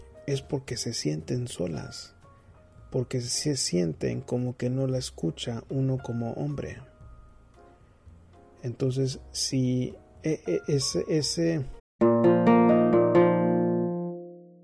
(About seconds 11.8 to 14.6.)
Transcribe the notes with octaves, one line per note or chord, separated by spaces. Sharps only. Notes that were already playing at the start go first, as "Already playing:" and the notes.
A#2
F3
A#3
D#4
A#2
F3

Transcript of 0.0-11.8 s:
es porque se sienten solas, porque se sienten como que no la escucha uno como hombre. Entonces, si e, e, ese, ese